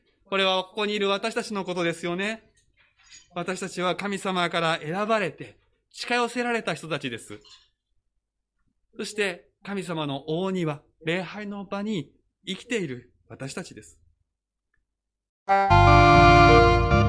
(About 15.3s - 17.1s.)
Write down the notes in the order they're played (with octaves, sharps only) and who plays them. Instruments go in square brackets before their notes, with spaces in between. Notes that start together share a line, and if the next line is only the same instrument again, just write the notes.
[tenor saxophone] G3 [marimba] G5
[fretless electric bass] G1 [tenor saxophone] F4 [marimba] A5
[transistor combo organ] D3 D6
[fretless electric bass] A1 F2 C3
[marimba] A#4
[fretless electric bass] C#2 G#2 [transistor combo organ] F4 D5